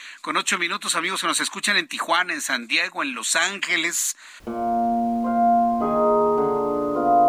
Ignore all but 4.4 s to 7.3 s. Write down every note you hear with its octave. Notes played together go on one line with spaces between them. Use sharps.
A#2
C5 F5
D#3 G#4 A#4 G#5
D3
B3 F4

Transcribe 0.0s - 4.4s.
con 8 minutos, amigos que nos escuchan en Tijuana, en San Diego, en Los Ángeles.